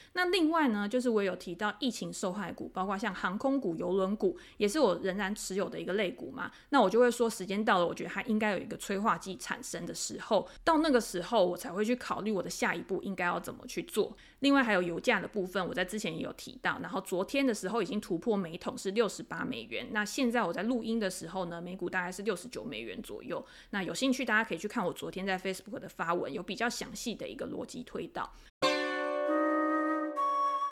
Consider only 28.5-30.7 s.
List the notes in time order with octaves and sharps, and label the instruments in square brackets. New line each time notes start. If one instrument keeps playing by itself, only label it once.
[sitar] D4 F#4 C5
[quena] D#4
C#6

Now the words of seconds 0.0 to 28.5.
那另外呢，就是我有提到疫情受害股，包括像航空股、邮轮股，也是我仍然持有的一个类股嘛。那我就会说，时间到了，我觉得它应该有一个催化剂。产生的时候，到那个时候我才会去考虑我的下一步应该要怎么去做。另外还有油价的部分，我在之前也有提到。然后昨天的时候已经突破每桶是六十八美元。那现在我在录音的时候呢，每股大概是六十九美元左右。那有兴趣大家可以去看我昨天在 Facebook 的发文，有比较详细的一个逻辑推导。